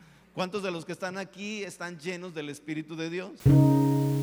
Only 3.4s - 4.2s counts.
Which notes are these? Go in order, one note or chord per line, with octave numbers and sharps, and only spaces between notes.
C#3 D#4